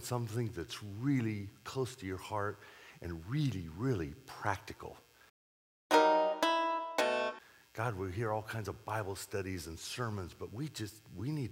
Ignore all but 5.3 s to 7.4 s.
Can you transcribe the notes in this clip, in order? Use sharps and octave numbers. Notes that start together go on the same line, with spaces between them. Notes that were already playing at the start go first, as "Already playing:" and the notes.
F#3 G3 D#4 A#4
E4
B2 A3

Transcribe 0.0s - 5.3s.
something that's really close to your heart and really, really practical.